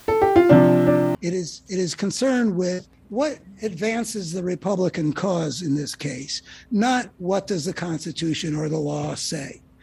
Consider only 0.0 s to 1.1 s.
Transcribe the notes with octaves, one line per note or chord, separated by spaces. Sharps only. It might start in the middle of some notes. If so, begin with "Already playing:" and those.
A4
G4
F4
C3 F3 D4
D4